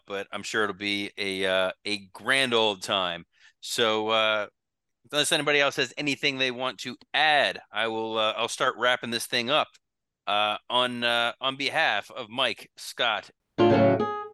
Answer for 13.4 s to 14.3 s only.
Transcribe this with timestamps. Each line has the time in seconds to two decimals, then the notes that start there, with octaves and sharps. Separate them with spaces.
13.58 A2 D4 F4
13.70 A2 C#3 F#3 A3 C#4 F#4
14.00 G#4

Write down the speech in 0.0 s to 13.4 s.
but I'm sure it'll be a uh, a grand old time. So, uh, unless anybody else has anything they want to add, I will. Uh, I'll start wrapping this thing up. On on behalf of Mike, Scott,